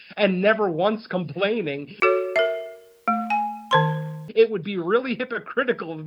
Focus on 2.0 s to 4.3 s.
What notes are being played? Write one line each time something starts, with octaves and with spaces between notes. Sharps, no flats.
F#4 A4 C#5
A#4 E5
A3
G#5
D#3 C5 C6